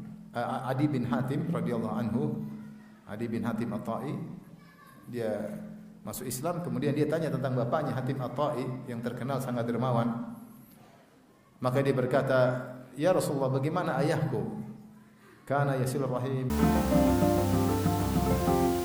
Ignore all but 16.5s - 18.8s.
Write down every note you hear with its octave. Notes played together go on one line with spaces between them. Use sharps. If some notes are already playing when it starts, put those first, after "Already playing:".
Already playing: D2
D3 F3 A3
C2 C4
C3 F3 D4
G2 F4
F3 D4
G2 C4
F3 G4
G2 A4
D3 F3
C2
C3 F3
A4
F2 C5
F4
C3 F3 G4
F4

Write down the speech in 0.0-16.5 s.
Adi bin Hatim radhiyallahu anhu, Adi bin Hatim At-Ta'i dia masuk Islam kemudian dia tanya tentang bapaknya Hatim At-Ta'i yang terkenal sangat dermawan. Maka dia berkata, "Ya Rasulullah, bagaimana ayahku?" Kana yasilur rahim,